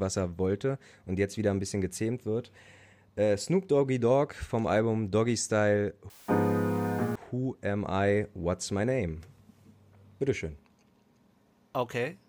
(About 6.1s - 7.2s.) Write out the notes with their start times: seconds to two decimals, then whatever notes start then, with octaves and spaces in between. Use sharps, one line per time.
6.28 G#2 F3 G#3 B3 D#4
6.99 A#2 G#3